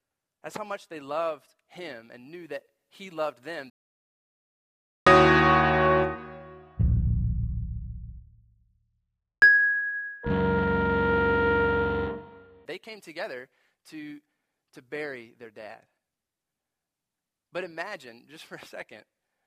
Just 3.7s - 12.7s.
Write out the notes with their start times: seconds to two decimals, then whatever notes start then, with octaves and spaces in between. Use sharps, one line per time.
5.06 D#2 E4 F#4 C#5 D#6 A#6
6.80 D1 A#1
9.42 G#6
10.26 C#2 F#2 A#4